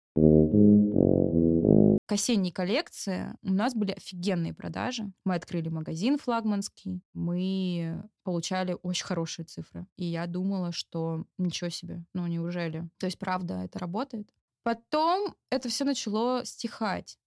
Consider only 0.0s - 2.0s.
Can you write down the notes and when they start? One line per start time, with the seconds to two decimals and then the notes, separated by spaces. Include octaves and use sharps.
0.17 D#2
0.53 G#2
0.93 F#1
1.31 E2
1.63 G#1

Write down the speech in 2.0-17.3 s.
К осенней коллекции у нас были офигенные продажи. Мы открыли магазин флагманский. Мы получали очень хорошие цифры. И я думала, что ничего себе, ну неужели? То есть правда это работает? Потом это все начало стихать.